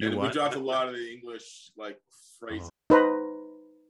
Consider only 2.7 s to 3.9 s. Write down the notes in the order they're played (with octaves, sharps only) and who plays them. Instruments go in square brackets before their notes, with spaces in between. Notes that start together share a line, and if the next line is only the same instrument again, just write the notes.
[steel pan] D#4 B4 C5 A#5